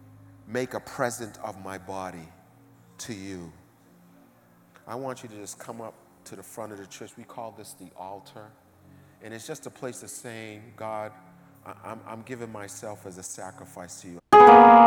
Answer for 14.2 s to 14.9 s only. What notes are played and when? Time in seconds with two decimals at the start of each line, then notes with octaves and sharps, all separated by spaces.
14.32 G#4
14.40 B3
14.47 A#3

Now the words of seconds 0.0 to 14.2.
make a present of my body to you, I want you to just come up to the front of the church. We call this the altar. And it's just a place of saying, God, I'm, I'm giving myself as a sacrifice to you.